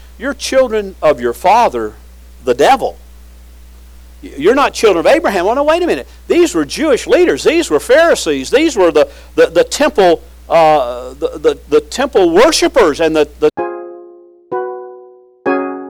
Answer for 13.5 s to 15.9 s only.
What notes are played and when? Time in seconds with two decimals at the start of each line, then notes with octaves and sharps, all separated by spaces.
13.57 F4 G#4 C5 G#5
14.52 F#4 B4
15.46 C#4 F#4 G#4 A#4 C#5 G#5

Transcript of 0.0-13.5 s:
You're children of your father, the devil. You're not children of Abraham. Well, no, wait a minute. These were Jewish leaders. These were Pharisees. These were the, the, the temple uh, the, the, the temple worshippers and the, the